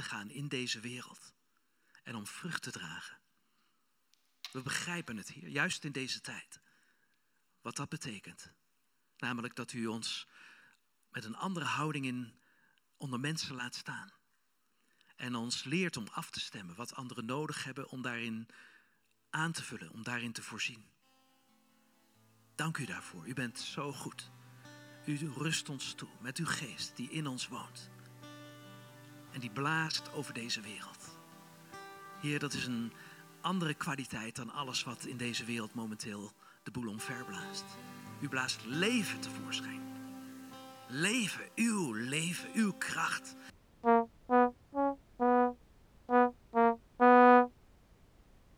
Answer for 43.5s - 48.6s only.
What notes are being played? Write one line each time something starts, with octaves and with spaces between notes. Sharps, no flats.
A#3
B3
C#4
B3
B3
A#3
B3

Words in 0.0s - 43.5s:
gaan in deze wereld en om vrucht te dragen. We begrijpen het, Heer, juist in deze tijd, wat dat betekent. Namelijk dat u ons met een andere houding in onder mensen laat staan. En ons leert om af te stemmen wat anderen nodig hebben om daarin aan te vullen, om daarin te voorzien. Dank u daarvoor. U bent zo goed. U rust ons toe met uw geest die in ons woont. En die blaast over deze wereld. Heer, dat is een andere kwaliteit dan alles wat in deze wereld momenteel de boel omverblaast. U blaast leven tevoorschijn. Leven, uw leven, uw kracht,